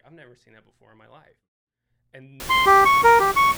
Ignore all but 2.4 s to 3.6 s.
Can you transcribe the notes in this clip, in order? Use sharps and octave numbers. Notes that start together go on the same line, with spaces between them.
C6
G4
C#6
A#4
G4
C#6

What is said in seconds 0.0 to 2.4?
I've never seen that before in my life, and